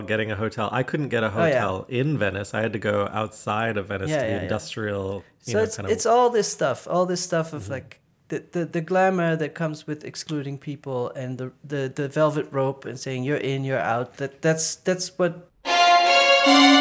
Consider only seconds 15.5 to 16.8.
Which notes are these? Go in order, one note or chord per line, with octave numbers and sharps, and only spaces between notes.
C#4 F4 F5
C#5 F5 F6
C#4 D5 F#5 C6